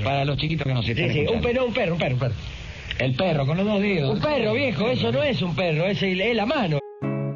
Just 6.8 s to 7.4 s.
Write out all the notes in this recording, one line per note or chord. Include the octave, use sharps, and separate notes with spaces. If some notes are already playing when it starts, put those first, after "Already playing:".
Already playing: G#4
C#3 G#3 C#4 E4